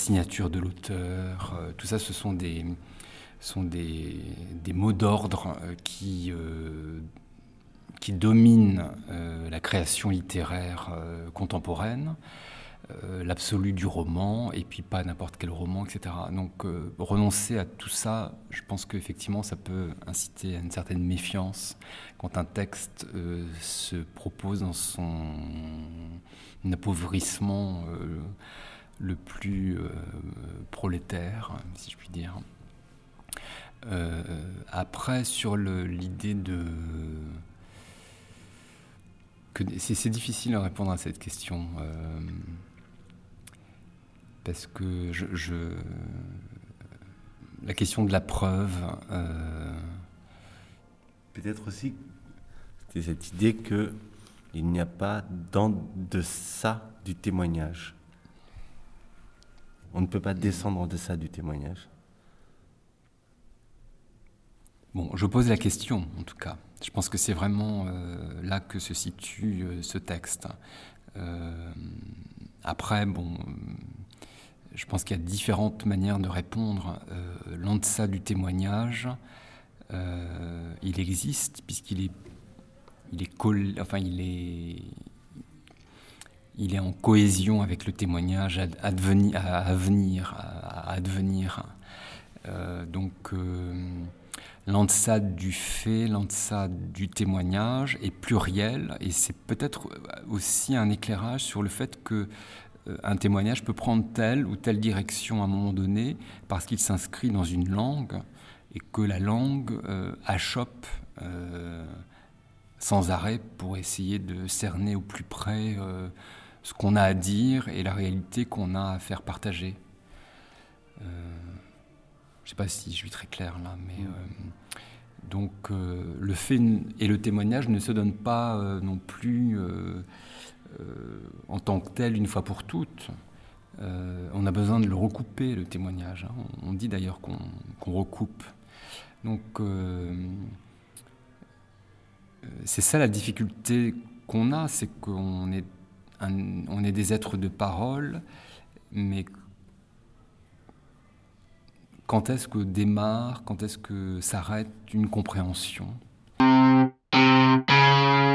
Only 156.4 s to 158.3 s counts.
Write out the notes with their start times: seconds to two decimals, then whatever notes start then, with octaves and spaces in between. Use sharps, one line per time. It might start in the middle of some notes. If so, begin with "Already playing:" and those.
Already playing: C3
157.14 C3
157.70 C#3